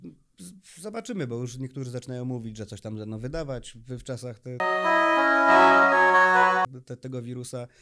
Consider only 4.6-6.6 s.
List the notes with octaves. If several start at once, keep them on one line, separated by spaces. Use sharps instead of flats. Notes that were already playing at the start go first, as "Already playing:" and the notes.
Already playing: F#3 D#5
E4
C#4
F#3 E5
D#5
F#3
C#5
F#4 C#5
B4
F#4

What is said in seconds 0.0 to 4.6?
że zobaczymy, bo już niektórzy zaczynają mówić, że coś tam będą wydawać w, w czasach te,